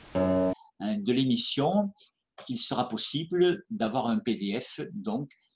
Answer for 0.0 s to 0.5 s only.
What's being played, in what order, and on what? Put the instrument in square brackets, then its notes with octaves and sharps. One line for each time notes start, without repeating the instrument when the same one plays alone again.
[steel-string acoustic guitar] F#2